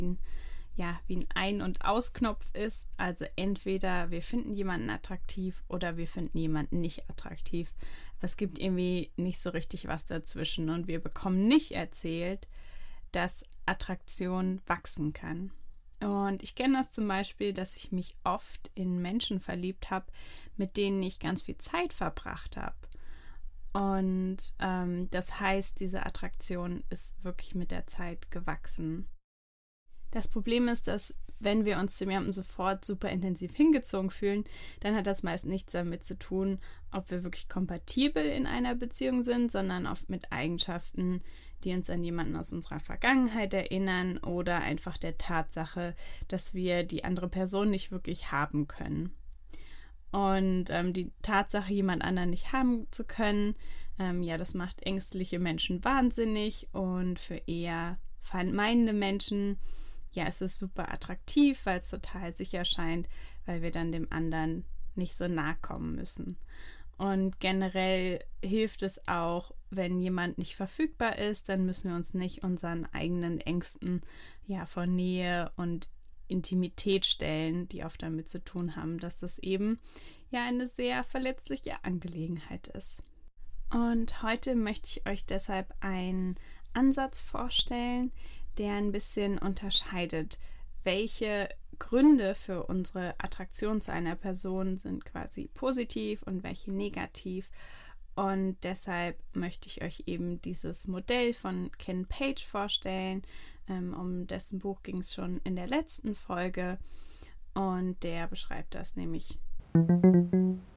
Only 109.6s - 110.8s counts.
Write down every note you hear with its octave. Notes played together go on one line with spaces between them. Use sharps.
E3
F3
F#3
F3
F#3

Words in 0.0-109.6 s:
ein, ja, wie ein Ein- und Ausknopf ist. Also entweder wir finden jemanden attraktiv oder wir finden jemanden nicht attraktiv. Aber es gibt irgendwie nicht so richtig was dazwischen und wir bekommen nicht erzählt, dass Attraktion wachsen kann. Und ich kenne das zum Beispiel, dass ich mich oft in Menschen verliebt habe, mit denen ich ganz viel Zeit verbracht habe. Und ähm, das heißt, diese Attraktion ist wirklich mit der Zeit gewachsen. Das Problem ist, dass wenn wir uns zu jemandem sofort super intensiv hingezogen fühlen, dann hat das meist nichts damit zu tun, ob wir wirklich kompatibel in einer Beziehung sind, sondern oft mit Eigenschaften, die uns an jemanden aus unserer Vergangenheit erinnern oder einfach der Tatsache, dass wir die andere Person nicht wirklich haben können. Und ähm, die Tatsache, jemand anderen nicht haben zu können, ähm, ja, das macht ängstliche Menschen wahnsinnig und für eher vermeidende Menschen, ja, es ist super attraktiv, weil es total sicher scheint, weil wir dann dem anderen nicht so nahe kommen müssen. Und generell hilft es auch, wenn jemand nicht verfügbar ist, dann müssen wir uns nicht unseren eigenen Ängsten ja von Nähe und Intimität stellen, die oft damit zu tun haben, dass das eben ja eine sehr verletzliche Angelegenheit ist. Und heute möchte ich euch deshalb einen Ansatz vorstellen, der ein bisschen unterscheidet, welche Gründe für unsere Attraktion zu einer Person sind quasi positiv und welche negativ und deshalb möchte ich euch eben dieses Modell von Ken Page vorstellen. Ähm, um dessen Buch ging es schon in der letzten Folge. Und der beschreibt das nämlich,